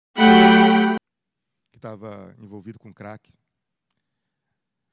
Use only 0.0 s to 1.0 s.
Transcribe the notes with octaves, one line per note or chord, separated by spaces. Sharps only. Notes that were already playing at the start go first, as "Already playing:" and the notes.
F#3 A3 G4 F#5 G5 B5